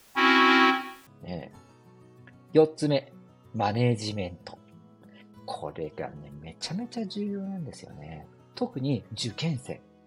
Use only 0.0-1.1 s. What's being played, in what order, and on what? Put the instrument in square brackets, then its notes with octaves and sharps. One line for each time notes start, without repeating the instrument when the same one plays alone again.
[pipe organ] C4 C#4 E4 F#4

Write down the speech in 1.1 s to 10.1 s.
ね、四つ目、マネージメント。これがね、めちゃめちゃ重要なんですよね。特に受験生。